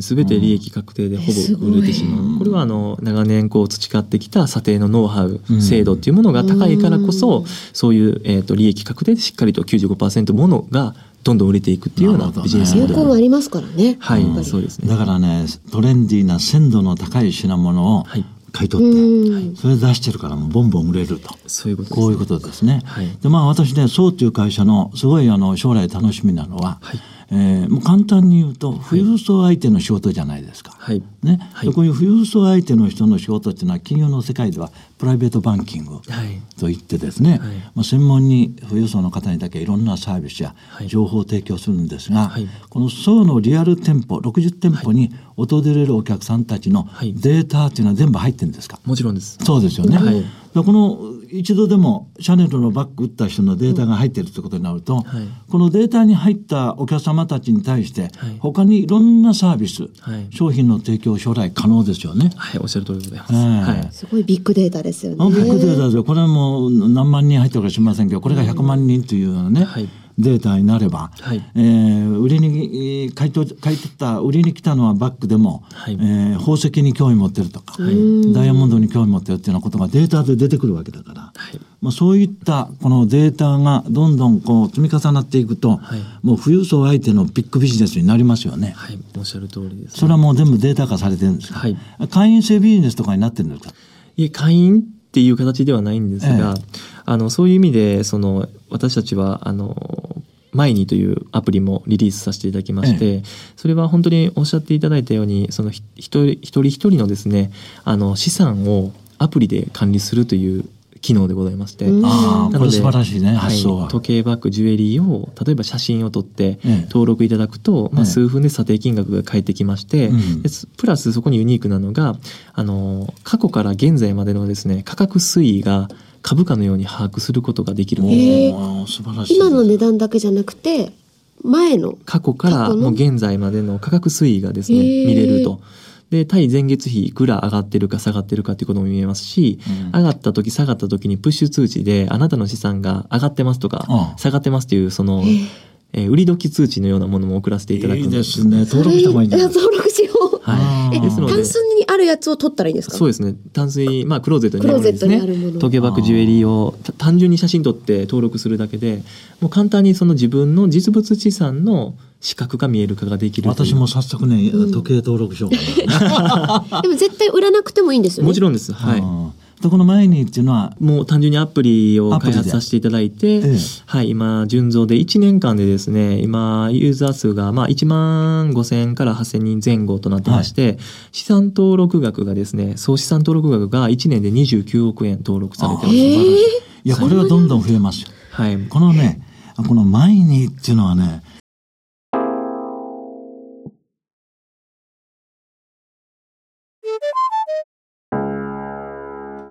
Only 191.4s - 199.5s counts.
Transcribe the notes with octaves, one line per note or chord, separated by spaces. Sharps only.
A#3 C4 E4 G4 G#4
A4
D5
C6
A5
D#5
C#2